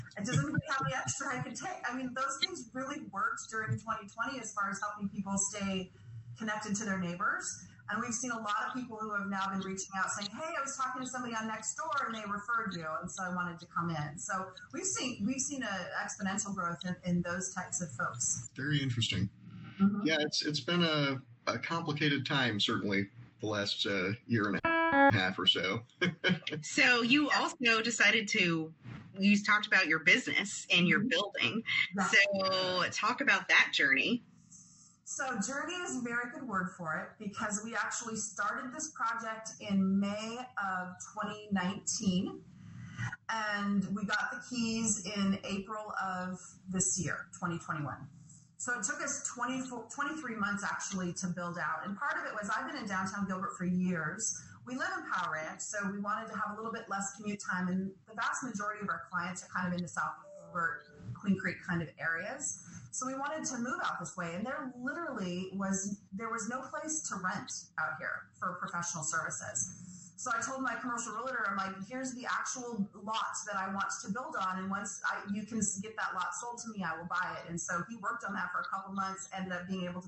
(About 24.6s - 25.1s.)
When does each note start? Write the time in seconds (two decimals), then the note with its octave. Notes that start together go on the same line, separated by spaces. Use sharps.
24.65 E4
24.92 C#4